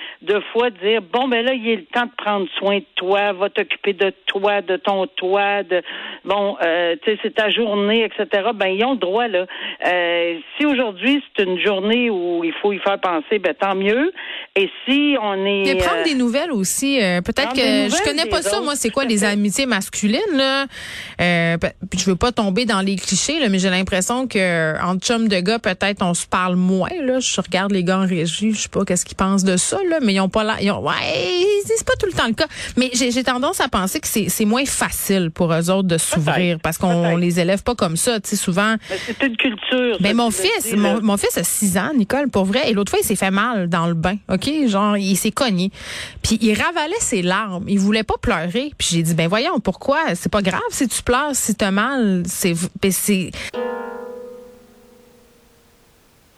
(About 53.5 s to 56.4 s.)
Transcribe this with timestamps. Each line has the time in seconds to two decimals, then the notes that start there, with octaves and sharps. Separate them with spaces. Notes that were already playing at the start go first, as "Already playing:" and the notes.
53.54 G#3 A#3 B3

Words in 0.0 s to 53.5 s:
de fois dire bon ben là il est le temps de prendre soin de toi, va t'occuper de toi, de ton toit, de bon euh, tu sais c'est ta journée etc. Ben ils ont le droit là. Euh, si aujourd'hui c'est une journée où il faut y faire penser, ben tant mieux. Et si on est Et prendre euh, des nouvelles aussi. euh, Peut-être que des je connais pas des ça. Moi, c'est quoi les amitiés masculines là? Euh, Je veux pas tomber dans les clichés, là, mais j'ai l'impression que entre chums de gars, peut-être on se parle moins. Là, je regarde les gars en régie, je sais pas qu'est-ce qu'ils pensent de ça là, mais ils ont pas là. Ils ont, ouais, c'est pas tout le temps le cas. Mais j'ai tendance à penser que c'est moins facile pour eux autres de s'ouvrir parce qu'on les élève pas comme ça. Tu sais, souvent. mais c'est une culture. Ben ça, mon fils, mon, mon fils a 6 ans, Nicole, pour vrai. Et l'autre fois, il s'est fait mal dans le bain, OK? Genre, il s'est cogné. Puis il ravalait ses larmes. Il voulait pas pleurer. Puis j'ai dit, ben voyons, pourquoi? C'est pas grave si tu pleures, si t'as mal. C'est, ben c'est,